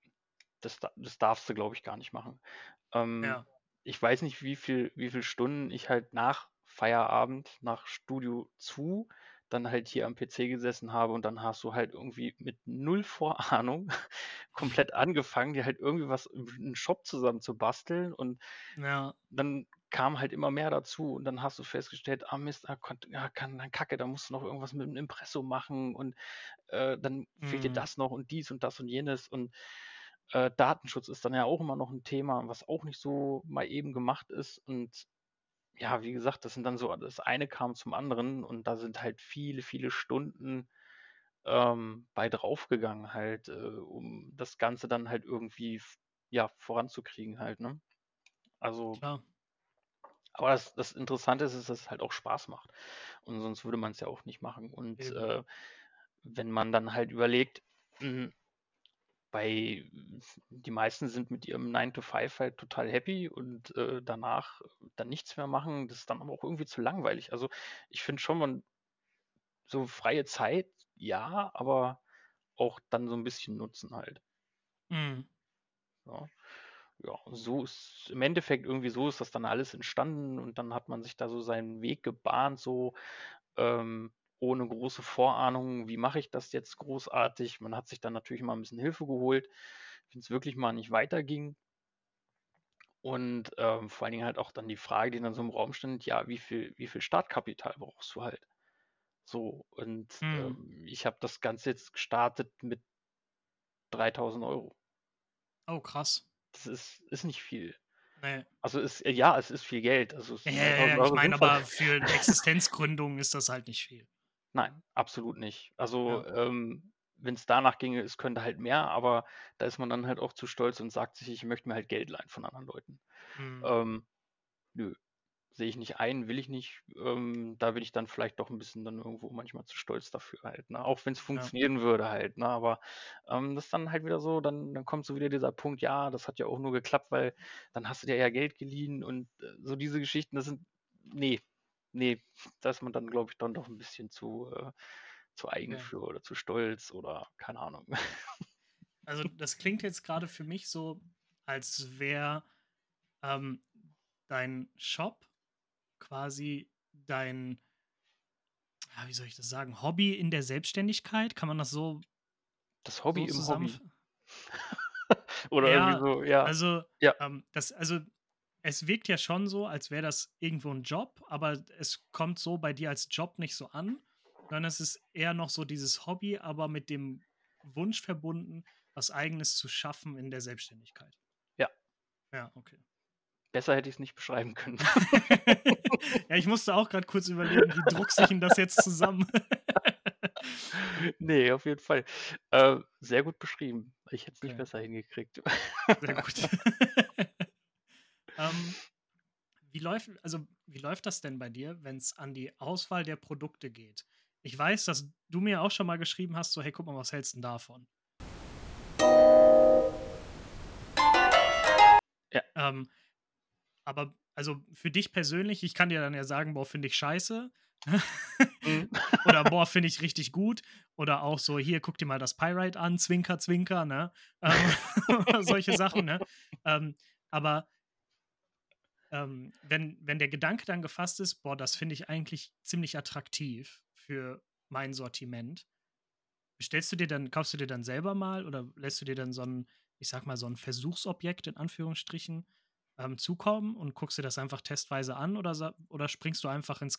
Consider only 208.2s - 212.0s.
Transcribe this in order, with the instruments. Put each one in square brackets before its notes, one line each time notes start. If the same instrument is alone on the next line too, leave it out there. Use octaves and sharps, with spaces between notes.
[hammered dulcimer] D#3 F3 B3 [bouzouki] D#5
[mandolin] D4 C6
B3 F4 G4 D5
D5 E5 F5 C#6
A#3 D#4 C5
G#4 A#5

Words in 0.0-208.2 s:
das, das darfst du, glaube ich, gar nicht machen. Ähm, ja. Ich weiß nicht, wie viel, wie viel Stunden ich halt nach Feierabend, nach Studio zu dann halt hier am PC gesessen habe und dann hast du halt irgendwie mit null Vorahnung komplett angefangen, dir halt irgendwie was im Shop zusammen zu basteln und ja. dann kam halt immer mehr dazu und dann hast du festgestellt, ah Mist, ah, ja, kann, dann kacke, da musst du noch irgendwas mit dem Impresso machen und äh, dann mhm. fehlt dir mhm. das noch und dies und das und jenes und äh, Datenschutz ist dann ja auch immer noch ein Thema, was auch nicht so mal eben gemacht ist und ja, wie gesagt, das sind dann so, das eine kam zum anderen und da sind halt viele, viele Stunden ähm, bei draufgegangen, halt, äh, um das Ganze dann halt irgendwie ja, voranzukriegen, halt, ne? Also. Klar. Aber das, das Interessante ist, dass es halt auch Spaß macht. Und sonst würde man es ja auch nicht machen. Und äh, wenn man dann halt überlegt, mh, hm, bei die meisten sind mit ihrem 9 to 5 halt total happy und äh, danach dann nichts mehr machen. Das ist dann aber auch irgendwie zu langweilig. Also ich finde schon, man so freie Zeit, ja, aber auch dann so ein bisschen nutzen halt. Mhm. Ja. Ja, so ist im Endeffekt irgendwie so ist das dann alles entstanden und dann hat man sich da so seinen Weg gebahnt, so ähm, ohne große Vorahnung, wie mache ich das jetzt großartig. Man hat sich dann natürlich mal ein bisschen Hilfe geholt, wenn es wirklich mal nicht weiterging. Und ähm, vor allen Dingen halt auch dann die Frage, die dann so im Raum stand, ja, wie viel, wie viel Startkapital brauchst du halt? So, und mhm. ähm, ich habe das Ganze jetzt gestartet mit 3000 Euro. Oh, krass. Das ist, ist nicht viel. Nee. Also ist, ja, es ist viel Geld. Also ja, ja, ja, ich meine, aber für eine Existenzgründung ist das halt nicht viel. Nein, absolut nicht. Also ähm, wenn es danach ginge, es könnte halt mehr, aber da ist man dann halt auch zu stolz und sagt sich, ich möchte mir halt Geld leihen von anderen Leuten. Mhm. Ähm, nö, sehe ich nicht ein, will ich nicht. Ähm, da bin ich dann vielleicht doch ein bisschen dann irgendwo manchmal zu stolz dafür halt. Ne? Auch wenn es funktionieren ja. würde halt. Ne? Aber ähm, das ist dann halt wieder so, dann, dann kommt so wieder dieser Punkt, ja, das hat ja auch nur geklappt, weil dann hast du dir ja Geld geliehen und äh, so diese Geschichten, das sind, nee, nee, da ist man dann, glaube ich, dann doch ein bisschen zu, äh, zu eigen ja. für oder zu stolz oder keine Ahnung. Also das klingt jetzt gerade für mich so, als wäre ähm, dein Shop quasi dein, ja, wie soll ich das sagen, Hobby in der Selbstständigkeit? Kann man das so? Das Hobby so im Hobby. Oder ja, irgendwie so, ja. Also, ja. Ähm, das, also es wirkt ja schon so, als wäre das irgendwo ein Job, aber es kommt so bei dir als Job nicht so an, sondern es ist eher noch so dieses Hobby, aber mit dem Wunsch verbunden, was Eigenes zu schaffen in der Selbstständigkeit. Ja. Ja, okay. Besser hätte ich es nicht beschreiben können. ja, ich musste auch gerade kurz überlegen, wie druckst denn das jetzt zusammen? nee, auf jeden Fall. Äh, sehr gut beschrieben. Ich hätte es nicht okay. besser hingekriegt. sehr gut. ähm, wie, läuft, also, wie läuft das denn bei dir, wenn es an die Auswahl der Produkte geht? Ich weiß, dass du mir auch schon mal geschrieben hast, so, hey, guck mal, was hältst du denn davon?